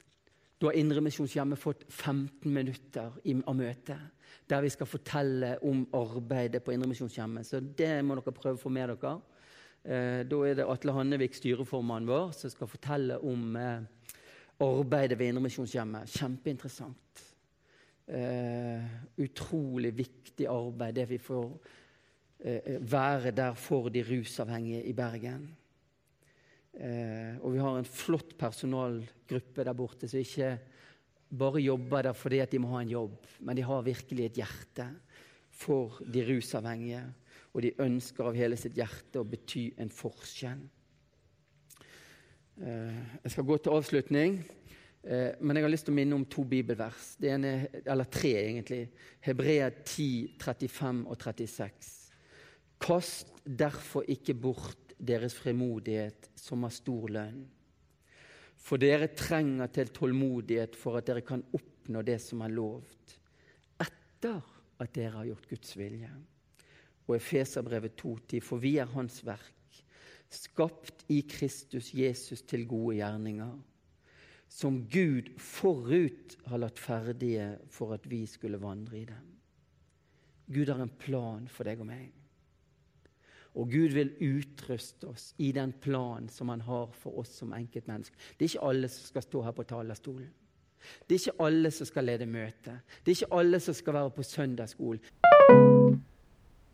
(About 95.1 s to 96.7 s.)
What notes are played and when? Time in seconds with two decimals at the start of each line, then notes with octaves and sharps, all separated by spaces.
95.24 F5
95.32 D5
95.40 C#5
95.49 C#3 G#3 B3 B4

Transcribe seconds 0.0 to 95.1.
da har Indremisjonshjemmet fått 15 minutter av møtet der vi skal fortelle om arbeidet på Indremisjonshjemmet. Så det må dere prøve å få med dere. Eh, da er det Atle Hannevik, styreformannen vår, som skal fortelle om eh, arbeidet ved Indremisjonshjemmet. Kjempeinteressant. Uh, utrolig viktig arbeid, det vi får være der for de rusavhengige i Bergen. Eh, og vi har en flott personalgruppe der borte som ikke bare jobber der fordi de må ha en jobb, men de har virkelig et hjerte for de rusavhengige. Og de ønsker av hele sitt hjerte å bety en forskjell. Eh, jeg skal gå til avslutning, eh, men jeg har lyst til å minne om to bibelvers. Det ene, eller tre, egentlig. Hebrea 10, 35 og 36. Kast derfor ikke bort deres fremodighet, som har stor lønn. For dere trenger til tålmodighet for at dere kan oppnå det som er lovt, etter at dere har gjort Guds vilje. Og Efeserbrevet 2,10.: For vi er Hans verk, skapt i Kristus Jesus til gode gjerninger, som Gud forut har latt ferdige for at vi skulle vandre i dem. Gud har en plan for deg og meg. Og Gud vil utruste oss i den planen som han har for oss som enkeltmennesker. Det er ikke alle som skal stå her på talerstolen. Det er ikke alle som skal lede møte. Det er ikke alle som skal være på søndagsskolen.